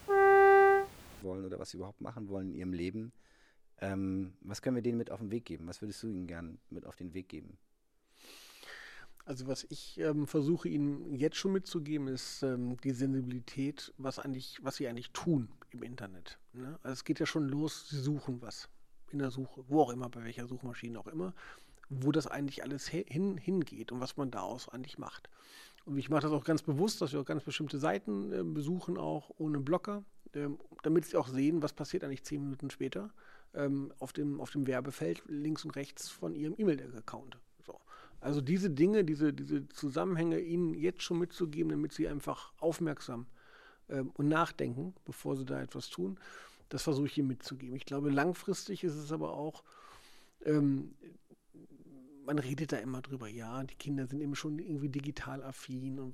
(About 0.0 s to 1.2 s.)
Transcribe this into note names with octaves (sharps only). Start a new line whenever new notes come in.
G4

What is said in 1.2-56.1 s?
wollen oder was sie überhaupt machen wollen in ihrem Leben. Ähm, was können wir denen mit auf den Weg geben? Was würdest du ihnen gern mit auf den Weg geben? Also was ich ähm, versuche Ihnen jetzt schon mitzugeben, ist ähm, die Sensibilität, was eigentlich, was Sie eigentlich tun im Internet. Ne? Also es geht ja schon los, Sie suchen was in der Suche, wo auch immer, bei welcher Suchmaschine auch immer, wo das eigentlich alles hin, hingeht und was man daraus eigentlich macht. Und ich mache das auch ganz bewusst, dass wir auch ganz bestimmte Seiten äh, besuchen, auch ohne Blocker, äh, damit Sie auch sehen, was passiert eigentlich zehn Minuten später ähm, auf, dem, auf dem Werbefeld links und rechts von Ihrem E-Mail-Account. Also diese Dinge, diese, diese Zusammenhänge ihnen jetzt schon mitzugeben, damit sie einfach aufmerksam ähm, und nachdenken, bevor sie da etwas tun, das versuche ich ihnen mitzugeben. Ich glaube, langfristig ist es aber auch, ähm, man redet da immer drüber, ja, die Kinder sind eben schon irgendwie digital affin und